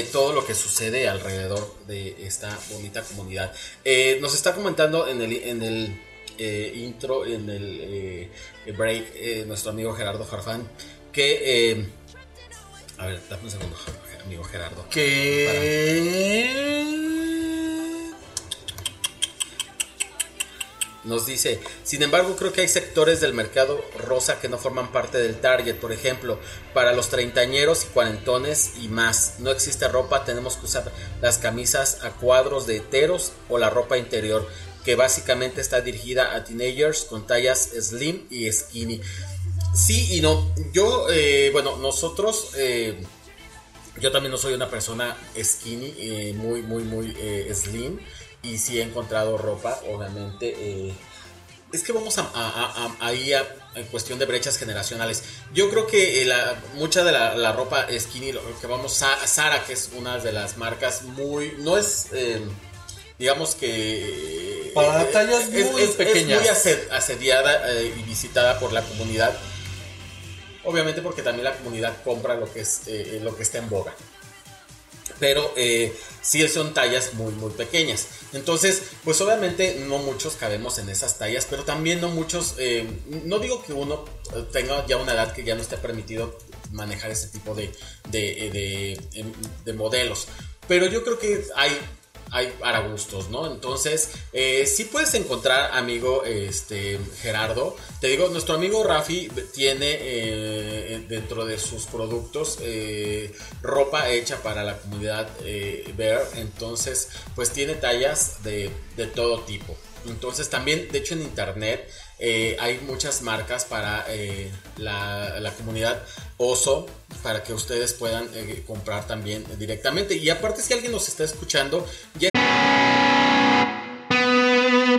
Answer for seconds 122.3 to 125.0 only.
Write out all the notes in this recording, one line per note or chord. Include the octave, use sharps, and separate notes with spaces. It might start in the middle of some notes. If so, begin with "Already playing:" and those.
B3 C#4
B3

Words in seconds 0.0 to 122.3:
todo lo que sucede alrededor de esta bonita comunidad. Eh, nos está comentando en el, en el eh, intro, en el break, nuestro amigo Gerardo Farfán, que... a ver, dame un segundo, amigo Gerardo. Que. Nos dice, sin embargo, creo que hay sectores del mercado rosa que no forman parte del target. Por ejemplo, para los treintañeros y cuarentones y más. No existe ropa, tenemos que usar las camisas a cuadros de heteros o la ropa interior, que básicamente está dirigida a teenagers con tallas slim y skinny. Sí y no. Yo, eh, bueno, nosotros... eh, yo también no soy una persona skinny, eh, muy, muy, muy eh, slim. Y sí he encontrado ropa, obviamente. eh, es que vamos a, a- a- a- ahí a, en cuestión de brechas generacionales. Yo creo que eh, la, mucha de la, la ropa skinny, lo que vamos, Sa- Sara, que es una de las marcas muy. No es. eh, digamos que. Para eh, tallas muy pequeñas. muy ased- asediada eh, y visitada por la comunidad. Obviamente porque también la comunidad compra lo que es eh, lo que está en boga. Pero eh, sí son tallas muy muy pequeñas. Entonces, pues obviamente no muchos cabemos en esas tallas, pero también no muchos, eh, no digo que uno eh, tenga ya una edad que ya no esté permitido manejar ese tipo de, de, eh, em, de modelos. Pero yo creo que hay hay para gustos, ¿no? Entonces, eh, sí puedes encontrar, amigo este, Gerardo. Te digo, nuestro amigo Rafi tiene eh, dentro de sus productos eh, ropa hecha para la comunidad eh, Bear. Entonces, pues tiene tallas de, de todo tipo. Entonces, también, de hecho, en internet eh, hay muchas marcas para eh, la, la comunidad Oso para que ustedes puedan eh, comprar también directamente. Y aparte, si alguien nos está escuchando, ya